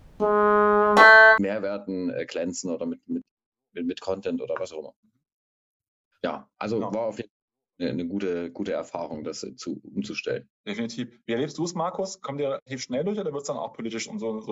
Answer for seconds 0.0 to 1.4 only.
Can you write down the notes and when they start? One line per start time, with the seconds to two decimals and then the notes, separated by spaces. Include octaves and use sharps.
0.20 G#3
0.97 A3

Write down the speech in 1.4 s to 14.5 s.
Mehrwerten äh, glänzen oder mit, mit, mit, mit Content oder was auch immer. Ja, also genau. war auf jeden Fall eine gute, gute Erfahrung, das zu, umzustellen. Definitiv. Wie erlebst du es, Markus? Kommt ihr relativ schnell durch oder wird es dann auch politisch und so, so,